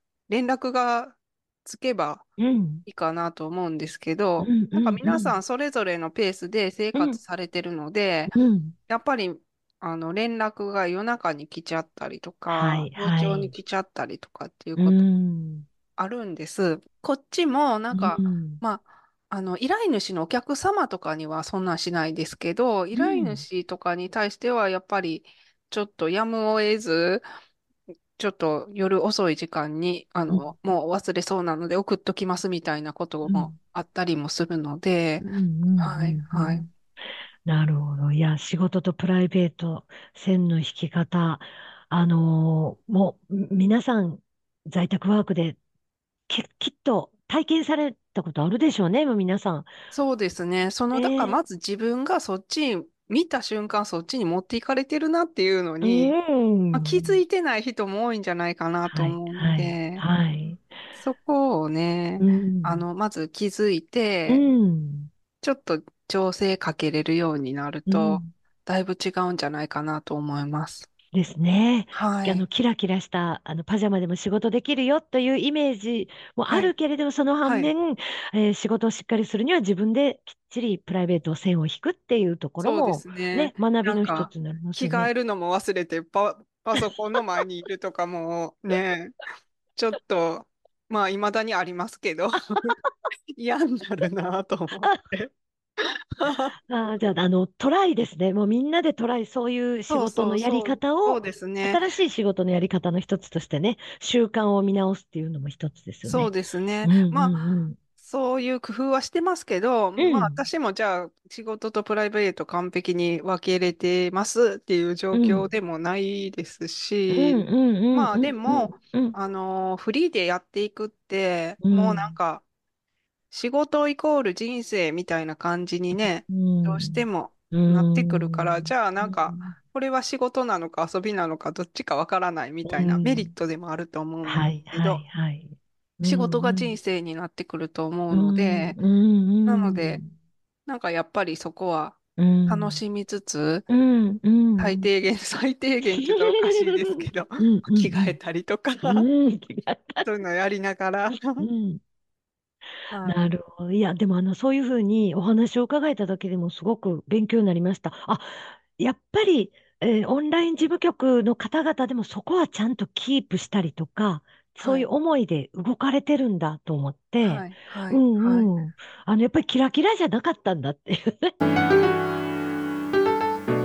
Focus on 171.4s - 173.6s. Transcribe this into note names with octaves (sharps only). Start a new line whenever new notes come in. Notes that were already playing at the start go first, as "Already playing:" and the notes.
Already playing: G2 E3 A3 C#4
F#5
G4
F#4
G4
A4
A4
B2 F#3 A3 D4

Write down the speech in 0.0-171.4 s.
連絡がつけばうん、いいかなと思うんですけど、うんなんか皆さんそれぞれのペースで生活されてるので、うん、やっぱり、あの、連絡が夜中に来ちゃったりとか、はいはい。早朝に来ちゃったりとかっていううことん、あるんです。こっちも、なんかう、ん、まあ、あの、依頼主のお客様とかにはそんなんしないですけど、依頼主とかに対してはやっぱりちょっとやむを得ず、ちょっと夜遅い時間に、あの、もう忘れそうなので送っときますみたいなこともあったりもするので、うんはいはい。なるほど。いや、仕事とプライベート、線の引き方、あのーもう、み皆さん、在宅ワークで、き、きっと体験されたことあるでしょうね、もう皆さん。そうですね。その、えーだからまず自分がそっちに、見た瞬間そっちに持っていかれてるなっていうのに、うんまあ、気づいてない人も多いんじゃないかなと思うので、はい、はい。そこをね、うんあの、まず気づいて、うん。ちょっと調整かけれるようになるうと、んだいぶ違うんじゃないかなと思います。ですね。はい。あの、キラキラした、あの、パジャマでも仕事できるよというイメージもあるけれども、その反面、えー仕事をしっかりするには自分できっちりプライベートを線を引くっていうところもそうで、すね。ね、学びの一つになります着。替えるのも忘れてパ、パソコンの前にいるとかもね、ちょっと、まあ、未だにありますけど、嫌になるなと思って。あじゃあ、あの、トライですね。もうみんなでトライ、そういう仕事のやり方そうを、ですね。新しい仕事のやり方の一つとしてね、習慣を見直すっていうのも一つですよね。そうですね。うんまあ、そういう工夫はしてますけど、んまあ私もじゃあ仕事とプライベート完璧に分けれてますっていう状況でもないですし、まあでも、うんあのーフリーでやっていくって、うんもうなんか、仕事イコール人生みたいな感じにね、うん。どうしてもなってくるから、じゃあなんか、これは仕事なのか遊びなのかどっちかわからないみたいなうん。メリットでもあると思うんではいすけど。仕事が人生になってくると思うので、なので、なんかやっぱりそこは楽しみつつ、うんうん。最低限、最低限って言うとおかしいですけど、う んうん。着替えたりとか、そういうのやりながら、うんはいなるほど。いや、でもあの、そういうふうにお話を伺えただけでもすごく勉強になりました。あ、やっぱり、えーオンライン事務局の方々でもそこはちゃんとキープしたりとか、そういう思いで動かれてるんだと思って、はい、はい、うんはい。うん。あの、やっぱりキラキラじゃなかったんだっていうね。